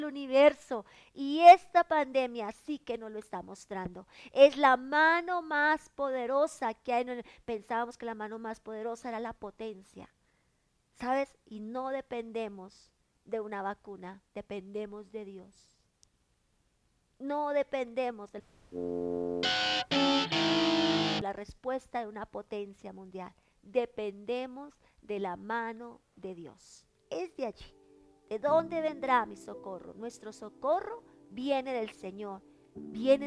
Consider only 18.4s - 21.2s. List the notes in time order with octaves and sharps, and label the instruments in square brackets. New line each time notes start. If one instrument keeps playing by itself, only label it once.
[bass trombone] F2
[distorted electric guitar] C5 F#5
[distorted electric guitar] F2 A4 [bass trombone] C#4
[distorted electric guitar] G#2 D#3 [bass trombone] E4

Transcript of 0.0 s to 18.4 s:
universo. Y esta pandemia sí que nos lo está mostrando. Es la mano más poderosa que hay. Pensábamos que la mano más poderosa era la potencia. ¿Sabes? Y no dependemos de una vacuna, dependemos de Dios. No dependemos de